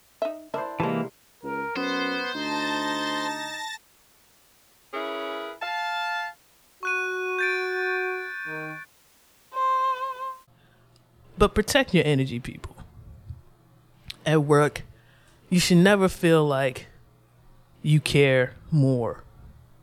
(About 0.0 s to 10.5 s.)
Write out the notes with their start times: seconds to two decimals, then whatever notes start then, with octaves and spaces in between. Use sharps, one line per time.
0.22 D#4 E5
0.54 D4 E4 A#4 C5 E5
0.80 C3 E3 F3 G#3 A#3 A5
1.43 C#2 A#4
1.76 F#2 B3 C5
2.34 D2 D#4 A5 A6 A#6
4.94 C#4 E4 G#4 A#4 B4
5.62 F5 A5
6.83 F#4 C#6 F#6 D#7
7.39 G6 A6 D7
8.47 D#3
9.54 C5